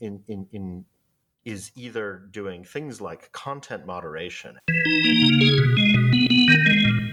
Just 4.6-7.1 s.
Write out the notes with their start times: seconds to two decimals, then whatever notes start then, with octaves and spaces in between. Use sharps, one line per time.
4.68 E3
4.85 D#4
5.04 A#3
5.22 C#3
5.41 G#4
5.58 B2
5.77 G#3
5.94 B2
6.13 B3
6.30 B3
6.48 D#3
6.66 G#3
6.85 A#2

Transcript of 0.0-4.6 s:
in in, in is either doing things like content moderation